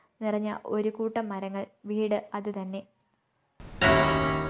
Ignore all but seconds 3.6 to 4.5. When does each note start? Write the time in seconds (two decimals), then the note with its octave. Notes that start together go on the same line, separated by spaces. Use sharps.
3.82 D#2 C#4 E4 F#4 A#5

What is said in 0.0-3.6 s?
നിറഞ്ഞ ഒരു കൂട്ടം മരങ്ങൾ വീട് അതുതന്നെ